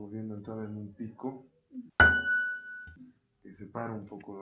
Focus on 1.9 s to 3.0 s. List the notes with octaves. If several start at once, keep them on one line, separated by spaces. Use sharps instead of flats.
F#6